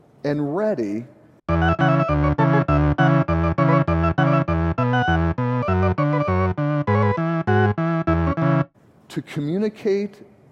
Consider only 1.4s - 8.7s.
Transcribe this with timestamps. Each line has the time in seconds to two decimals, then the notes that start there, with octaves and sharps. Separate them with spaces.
1.49 E2 D5
1.62 F#5
1.69 E5
1.79 C#3 E3 F#5
1.89 E5
1.99 E5
2.08 D2 D5
2.23 C#5
2.38 C#3 E3 A4
2.53 G#4
2.68 D2 E5
2.98 C#3 E3 F#5
3.28 E2 D5
3.44 D5
3.58 C#3 E3 C#5
3.69 B4
3.73 C#5
3.88 E2 D5
4.03 E5
4.18 C#3 E3 F#5
4.27 D5
4.33 E5
4.48 E2 D5
4.78 B2 E5
4.93 F#5
5.08 E2
5.38 B2
5.62 D5
5.68 F#2 E5
5.83 D5
5.98 D3 C#5
6.13 B4
6.20 D5
6.28 F#2 C#5
6.58 D3
6.87 G#2 B4
6.95 C#5
7.03 B4
7.17 E3
7.47 G#2 F#4
7.78 E3
8.07 E2 E4
8.27 C#4
8.37 C#3 E3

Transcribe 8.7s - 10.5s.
to communicate